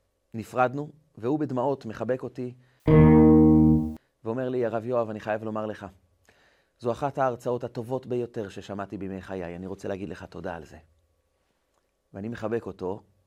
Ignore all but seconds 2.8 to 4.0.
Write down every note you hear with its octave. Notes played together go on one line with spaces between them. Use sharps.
D#2 D#3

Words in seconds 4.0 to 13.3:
ואומר לי, הרב יואב, אני חייב לומר לך, זו אחת ההרצאות הטובות ביותר ששמעתי בימי חיי, אני רוצה להגיד לך תודה על זה. ואני מחבק אותו,